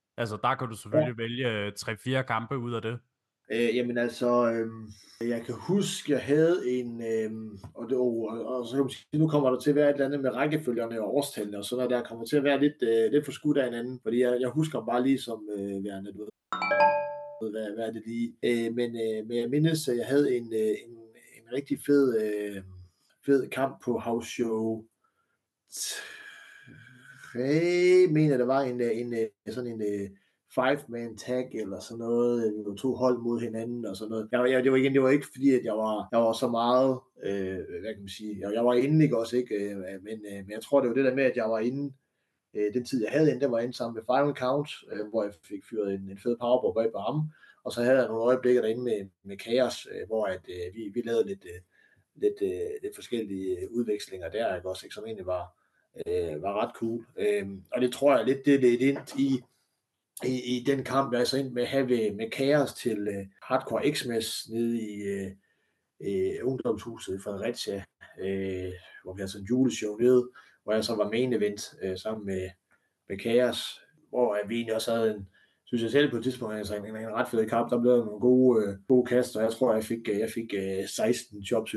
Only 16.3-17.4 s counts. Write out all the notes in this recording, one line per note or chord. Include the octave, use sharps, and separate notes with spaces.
E6
G#5
D5
A5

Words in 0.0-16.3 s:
Altså, der kan du selvfølgelig ja. vælge 3-4 kampe ud af det. Øh, jamen altså, øh, jeg kan huske, jeg havde en, øh, og, det, og, og så kan man sige, nu kommer der til at være et eller andet med rækkefølgerne og årstallene, og så noget, der kommer til at være lidt, øh, lidt forskudt af hinanden, fordi jeg, jeg husker bare lige som øh, værende, du